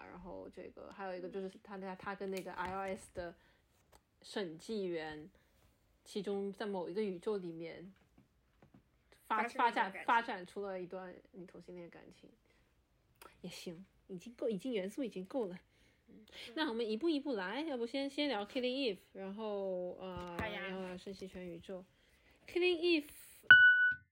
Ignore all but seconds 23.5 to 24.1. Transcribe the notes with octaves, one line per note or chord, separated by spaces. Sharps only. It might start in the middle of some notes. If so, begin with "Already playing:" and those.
F#6